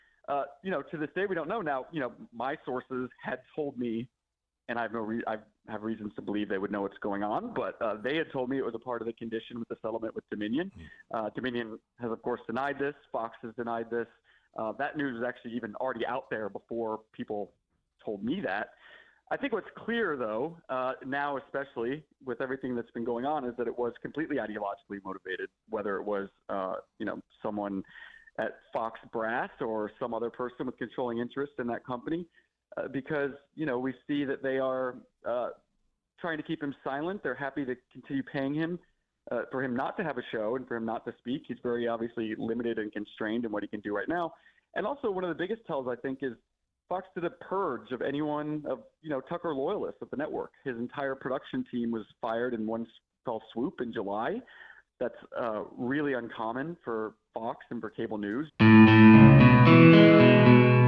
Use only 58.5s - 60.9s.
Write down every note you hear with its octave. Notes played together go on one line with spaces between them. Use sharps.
A2
A2
C#2
B2
E3
G#3
B2
B2